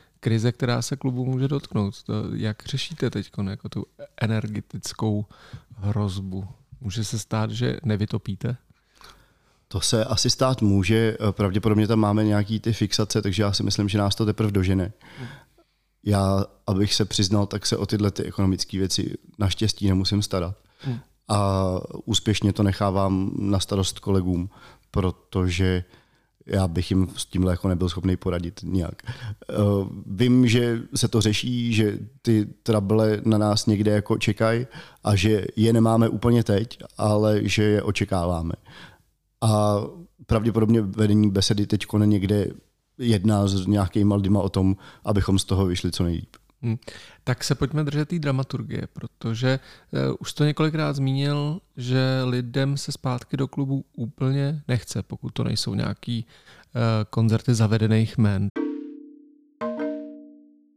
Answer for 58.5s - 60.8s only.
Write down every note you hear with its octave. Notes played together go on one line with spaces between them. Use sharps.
C4 D4 E4 A4 A#4
A#3 A#4 D#5 C6
D4 A#4 D#5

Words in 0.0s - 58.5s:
krize, která se klubu může dotknout. To, jak řešíte teď jako tu energetickou hrozbu? Může se stát, že nevytopíte? To se asi stát může, pravděpodobně tam máme nějaký ty fixace, takže já si myslím, že nás to teprve dožene. Já, abych se přiznal, tak se o tyhle ty ekonomické věci naštěstí nemusím starat. Hmm. A úspěšně to nechávám na starost kolegům, protože já bych jim s tímhle jako nebyl schopný poradit nějak. Uh, vím, že se to řeší, že ty trable na nás někde jako čekají a že je nemáme úplně teď, ale že je očekáváme. A pravděpodobně vedení besedy teď někde jedná s nějakýma lidma o tom, abychom z toho vyšli co nejlíp. Hmm. Tak se pojďme držet té dramaturgie, protože uh, už to několikrát zmínil, že lidem se zpátky do klubu úplně nechce, pokud to nejsou nějaký uh, koncerty zavedených jmén.